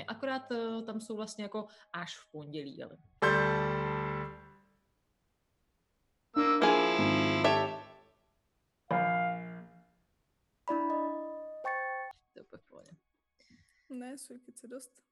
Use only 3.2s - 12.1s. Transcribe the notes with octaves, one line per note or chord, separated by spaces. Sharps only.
D2 G3 A4 C6 G6
A#3 D4 E6
F3 A#3 E4 G#4
G#1
G4 A4 C#5 E5
A#1 F5
D4 E4 D5 B5
D#5
C5 G5 C#6 A6 C#7